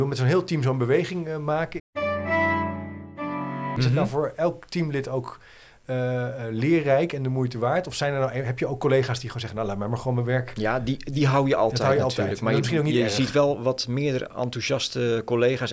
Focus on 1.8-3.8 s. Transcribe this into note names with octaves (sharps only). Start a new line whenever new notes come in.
F#2 D3 G#3 D4 D5
E4 E5
C#3 F#3 B3 D4 E4 D5